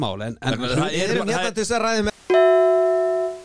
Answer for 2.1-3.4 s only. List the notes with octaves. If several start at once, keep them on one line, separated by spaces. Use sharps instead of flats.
F#4 E5